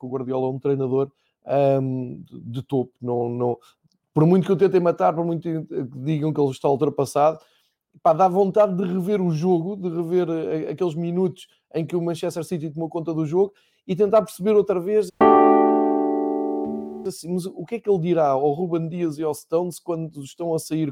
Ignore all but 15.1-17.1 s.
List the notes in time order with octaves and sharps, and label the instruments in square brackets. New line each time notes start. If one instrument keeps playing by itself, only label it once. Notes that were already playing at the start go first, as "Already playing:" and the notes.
[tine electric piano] A3 D4 F#4 G4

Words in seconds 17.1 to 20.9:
assim, mas o que é que ele dirá ao Ruben Dias e ao Stones quando estão a sair